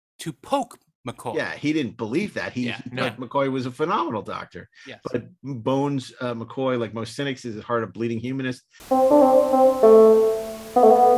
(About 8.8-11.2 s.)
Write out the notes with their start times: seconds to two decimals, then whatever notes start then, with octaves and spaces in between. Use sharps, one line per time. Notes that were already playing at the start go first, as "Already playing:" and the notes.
8.91 C4
9.11 D4
9.22 C4
9.52 C4
9.83 A3
10.76 B3
10.84 A3
10.91 B3